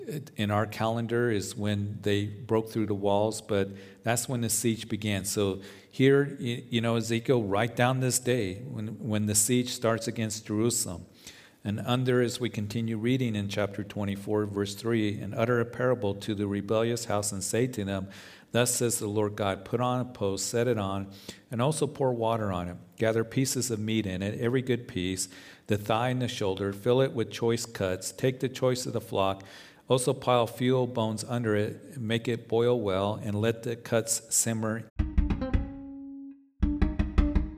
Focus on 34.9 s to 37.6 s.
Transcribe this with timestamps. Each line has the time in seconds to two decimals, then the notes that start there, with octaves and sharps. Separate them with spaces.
34.99 D#4
35.18 D4
35.30 C#4
35.41 C4
35.53 C#4
36.62 D4
36.82 D#4
36.99 D#4
37.18 D4
37.35 D#4